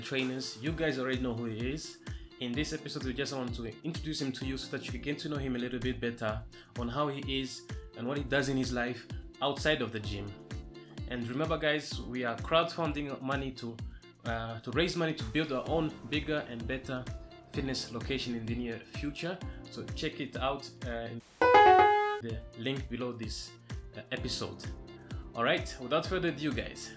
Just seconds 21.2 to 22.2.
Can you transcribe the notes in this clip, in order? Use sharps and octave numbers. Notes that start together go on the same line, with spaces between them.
B4
G#4
F#4
G#4